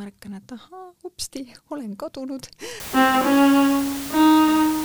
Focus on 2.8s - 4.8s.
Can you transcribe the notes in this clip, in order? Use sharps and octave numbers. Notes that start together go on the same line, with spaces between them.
C4
C#4
D#4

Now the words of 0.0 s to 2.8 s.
märkan, et ahaa, upsti, olen kadunud,